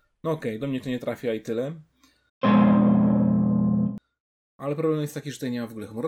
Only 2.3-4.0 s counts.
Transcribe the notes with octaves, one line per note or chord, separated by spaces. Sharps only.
F2 B2 G#3 C4 C5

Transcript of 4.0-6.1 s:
Ale problem jest taki, że tutaj nie ma w ogóle humoru.